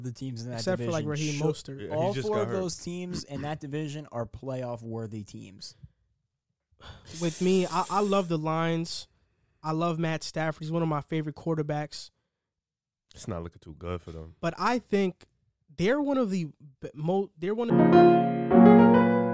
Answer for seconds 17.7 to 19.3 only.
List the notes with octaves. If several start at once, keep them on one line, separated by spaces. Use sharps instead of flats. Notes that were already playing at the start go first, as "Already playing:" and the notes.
Already playing: C#3 F3 A#3
D#4
F4
A#2 F#3 A#3 F#4
G#4
A#4
B4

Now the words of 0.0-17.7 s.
the teams in that division. except for like Raheem should- Mostert. Yeah, all four of hurt. those teams in that division are playoff worthy teams. With me, I, I love the Lions. I love Matt Stafford. He's one of my favorite quarterbacks. It's not looking too good for them. but I think they're one of the be- mo- they're one